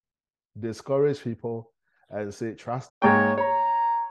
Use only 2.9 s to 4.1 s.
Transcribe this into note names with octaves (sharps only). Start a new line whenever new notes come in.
G#2 A#3 C#5 G5
C#5 A#5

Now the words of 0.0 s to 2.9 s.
discourage people and say, trust